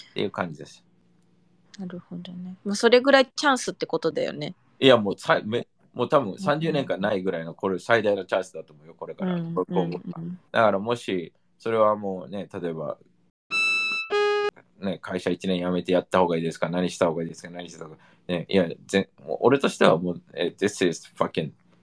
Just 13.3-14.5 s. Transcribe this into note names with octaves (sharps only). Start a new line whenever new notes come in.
E6
G#4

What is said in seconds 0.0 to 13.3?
ていう感じです。なるほどね。まあ、それぐらいチャンスってことだよね。いや、もうさめもう多分30年間ないぐらいのこれ最大のチャンスだと思うよ、これから。だからもし、それはもうね、例えば、